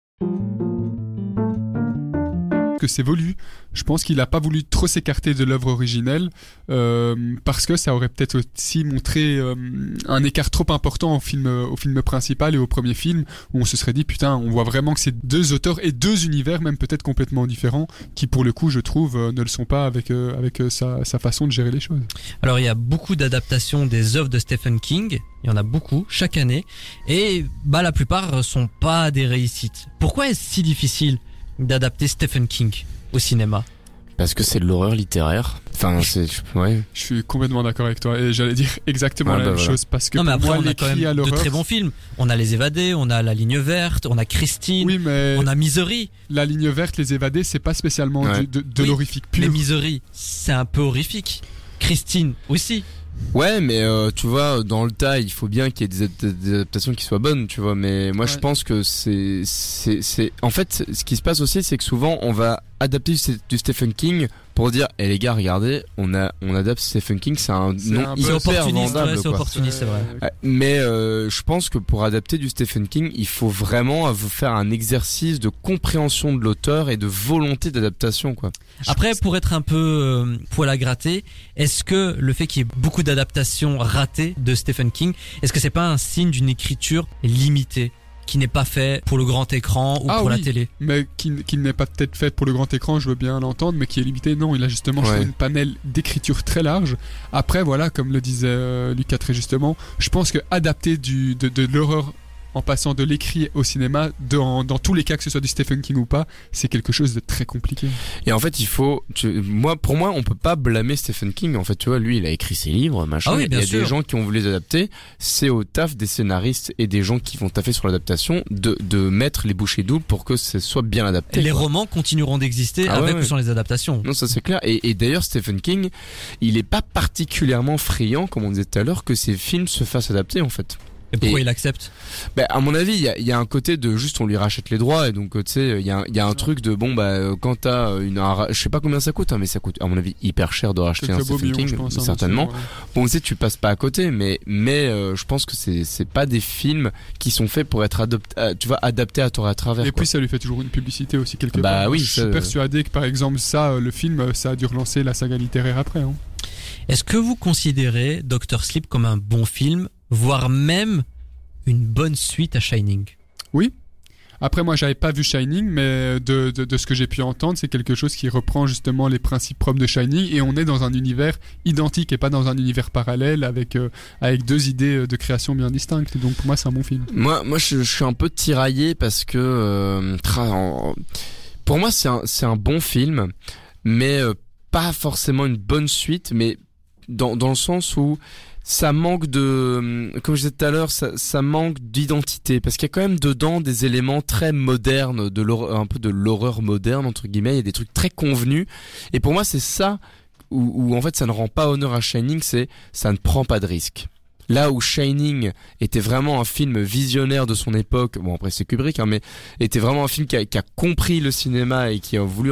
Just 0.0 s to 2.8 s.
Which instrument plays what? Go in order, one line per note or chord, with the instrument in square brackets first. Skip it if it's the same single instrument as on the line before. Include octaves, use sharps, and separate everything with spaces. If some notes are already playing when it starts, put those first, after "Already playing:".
[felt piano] F3 [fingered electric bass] G3
[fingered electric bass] A2
[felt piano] F3 [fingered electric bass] A#3
[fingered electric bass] A2
A2
G3
[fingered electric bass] A2 [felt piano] A3
[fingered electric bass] A2
[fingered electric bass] D3 [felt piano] A#3
[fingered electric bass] D3
[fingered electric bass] E2 [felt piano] D4
[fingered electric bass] F3
[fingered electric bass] A3 [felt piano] D4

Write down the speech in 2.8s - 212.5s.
que c'est voulu. Je pense qu'il n'a pas voulu trop s'écarter de l'œuvre originelle, euh, parce que ça aurait peut-être aussi montré euh, un écart trop important au film, au film principal et au premier film, où on se serait dit, putain, on voit vraiment que c'est deux auteurs et deux univers, même peut-être complètement différents, qui pour le coup, je trouve, ne le sont pas avec, avec sa façon de gérer les choses. Alors il y a beaucoup d'adaptations des œuvres de Stephen King, il y en a beaucoup chaque année, et bah la plupart sont pas des réussites. Pourquoi est-ce si difficile d'adapter Stephen King au cinéma? Parce que c'est de l'horreur littéraire. Enfin, c'est, ouais. Je suis complètement d'accord avec toi, et j'allais dire exactement la bah même voilà. chose, parce que Non mais après moi, on a quand même de très bons films. On a Les Évadés, on a La Ligne Verte, on a Christine, Oui, mais... on a Misery. la ligne verte, les évadés, c'est pas spécialement Ouais. du- de, de Oui, l'horrifique Mais pur. Misery, c'est un peu horrifique. Christine aussi. Ouais, mais euh, tu vois, dans le tas, il faut bien qu'il y ait des, ad- des adaptations qui soient bonnes, tu vois. Mais moi, je pense que c'est, c'est, c'est. En fait, ce qui se passe aussi, c'est que souvent, on va adapter du, du Stephen King pour dire, eh les gars, regardez, on a, on adapte Stephen King, c'est un nom hyper opportuniste, vendable, ouais, c'est quoi. opportuniste, c'est vrai. Mais euh, je pense que pour adapter du Stephen King, il faut vraiment vous faire un exercice de compréhension de l'auteur et de volonté d'adaptation, quoi. Après, pour être un peu euh, poil à gratter, est-ce que le fait qu'il y ait beaucoup d'adaptations ratées de Stephen King, est-ce que c'est pas un signe d'une écriture limitée? Qui n'est pas fait pour le grand écran ou Ah pour la télé. mais qui, qui n'est pas peut-être fait pour le grand écran, je veux bien l'entendre, mais qui est limité. Non, il a justement Ouais. une panel d'écriture très large. Après, voilà, comme le disait euh, Lucas très justement, je pense que adapter du, de, de l'horreur en passant de l'écrit au cinéma, dans, dans tous les cas que ce soit du Stephen King ou pas, c'est quelque chose de très compliqué. Et en fait, il faut, tu- moi, pour moi, on peut pas blâmer Stephen King. En fait, tu vois, lui, il a écrit ses livres, machin. Ah oui, il y a sûr. des gens qui ont voulu les adapter. C'est au taf des scénaristes et des gens qui vont taffer sur l'adaptation de, de mettre les bouchées doubles pour que ce soit bien adapté. les quoi. romans continueront d'exister Ah ouais, avec ouais. ou sans les adaptations. Non, ça c'est clair. Et, et d'ailleurs, Stephen King, il est pas particulièrement friand, comme on disait tout à l'heure, que ses films se fassent adapter, en fait. Et pourquoi Et- il accepte Bah, à mon avis, il y a, il y a un côté de juste on lui rachète les droits et donc euh, tu sais, il y a, un- il y a un truc de bon bah euh, quand t'as euh, une, un je sais pas combien ça coûte, hein, mais ça coûte à mon avis hyper cher de racheter un Stephen King, je pense. hein, certainement. Bon, tu sais, tu passes pas à côté, mais mais euh, je pense que c'est c'est pas des films qui sont faits pour être adoptés, euh, tu vois, adaptés à et à travers. Et quoi. puis ça lui fait toujours une publicité aussi quelque Bah part. oui, je suis persuadé que par exemple ça, le film, ça a dû relancer la saga littéraire après. hein. Est-ce que vous considérez Doctor Sleep comme un bon film, voire même une bonne suite à Shining? Après, moi, j'avais pas vu Shining, mais de, de, de ce que j'ai pu entendre, c'est quelque chose qui reprend justement les principes propres de Shining, et on est dans un univers identique et pas dans un univers parallèle avec euh, avec deux idées euh, de création bien distinctes. Donc pour moi, c'est un bon film. Moi, moi, je, je suis un peu tiraillé parce que euh, tra- en- pour moi, c'est un, c'est un bon film, mais euh, pas forcément une bonne suite, mais dans, dans le sens où ça manque de, comme je disais tout à l'heure, ça, ça manque d'identité parce qu'il y a quand même dedans des éléments très modernes, de un peu de l'horreur moderne entre guillemets. Il y a des trucs très convenus, et pour moi, c'est ça où, où en fait ça ne rend pas honneur à Shining, c'est ça ne prend pas de risque. Là où Shining était vraiment un film visionnaire de son époque, bon après c'est Kubrick, hein, mais était vraiment un film qui a, qui a compris le cinéma et qui a voulu